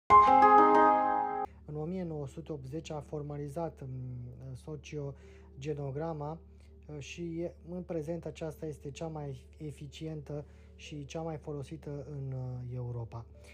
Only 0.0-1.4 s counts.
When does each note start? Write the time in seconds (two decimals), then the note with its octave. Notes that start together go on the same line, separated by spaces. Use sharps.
0.10 G#3 C6
0.27 C4
0.42 G#4
0.58 D#4
0.74 D#4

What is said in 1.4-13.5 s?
în 1980 a formalizat um, sociogenograma uh, și în prezent aceasta este cea mai eficientă și cea mai folosită în Europa.